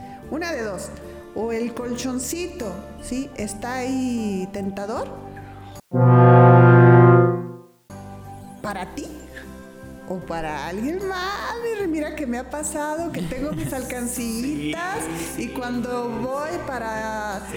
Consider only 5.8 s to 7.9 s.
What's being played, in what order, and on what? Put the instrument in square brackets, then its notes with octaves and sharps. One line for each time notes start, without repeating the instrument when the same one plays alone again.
[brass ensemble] B2 F3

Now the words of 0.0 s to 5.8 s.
Una de dos. O el colchoncito, ¿sí? Está ahí tentador